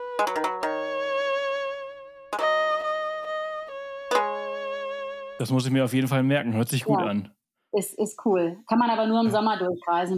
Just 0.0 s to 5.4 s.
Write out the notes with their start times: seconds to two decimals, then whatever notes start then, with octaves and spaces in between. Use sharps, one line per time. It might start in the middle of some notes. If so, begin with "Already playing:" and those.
Already playing: B4
0.19 G#3
0.27 F#3
0.36 D#3
0.44 F#3
0.62 D#3 C#5
2.33 G#3
2.39 F#3 D#5
2.84 D#5
3.27 D#5
3.72 C#5
4.11 B3
4.15 G#3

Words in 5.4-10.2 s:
Das muss ich mir auf jeden Fall merken. Hört sich gut ja. an. Ist, ist cool. Kann man aber nur im Sommer durchreisen.